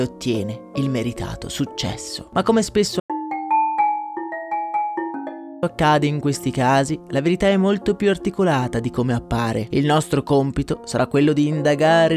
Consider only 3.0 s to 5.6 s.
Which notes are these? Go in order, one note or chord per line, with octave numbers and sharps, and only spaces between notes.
D#4
G5
A5
G#5
E4
E5
G#5
G#5
E4
C#4
D#5